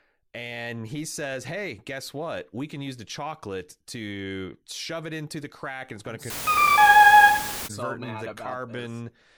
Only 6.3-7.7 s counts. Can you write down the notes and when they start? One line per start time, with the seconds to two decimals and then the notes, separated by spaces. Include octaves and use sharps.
6.47 D#6
6.57 D6
6.67 D6
6.78 G#5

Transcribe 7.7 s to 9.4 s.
so convert mad into carbon."